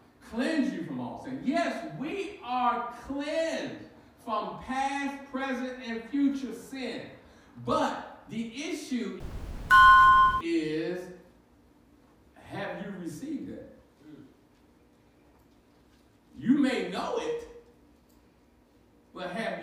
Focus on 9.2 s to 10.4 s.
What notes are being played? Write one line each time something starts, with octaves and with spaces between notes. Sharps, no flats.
C6 F#6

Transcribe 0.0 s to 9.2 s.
cleanse you from all sin. Yes, we are cleansed from past, present, and future sin. But the issue